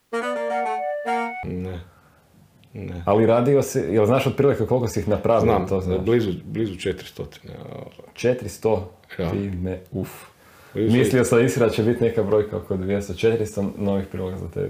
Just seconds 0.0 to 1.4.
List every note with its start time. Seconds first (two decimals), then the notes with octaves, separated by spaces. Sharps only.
0.13 A#3
0.22 B3 D5
0.36 A#3
0.50 A#3 F#5
0.65 A3
0.78 D5
1.05 A#3 F#5